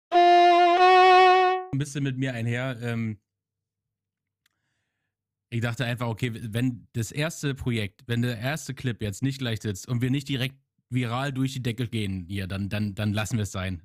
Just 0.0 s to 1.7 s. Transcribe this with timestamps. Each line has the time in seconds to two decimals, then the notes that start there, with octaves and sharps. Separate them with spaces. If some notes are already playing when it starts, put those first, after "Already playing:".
0.12 F4
0.78 F#4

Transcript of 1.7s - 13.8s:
ein bisschen mit mir einher. Ähm, ich dachte einfach, okay, wenn das erste Projekt, wenn der erste Clip jetzt nicht gleich sitzt und wir nicht direkt viral durch die Decke gehen hier, dann, dann, dann lassen wir es sein.